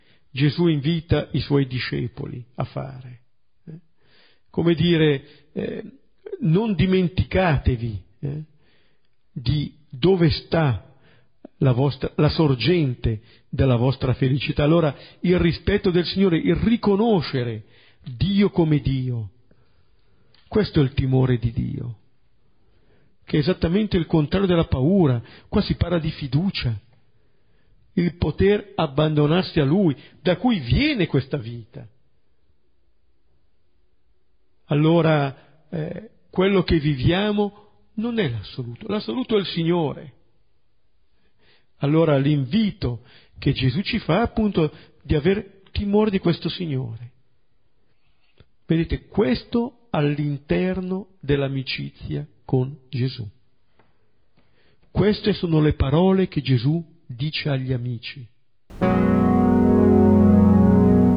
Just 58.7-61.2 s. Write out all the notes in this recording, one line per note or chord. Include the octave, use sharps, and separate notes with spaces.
F#2 B2 F#3 G#3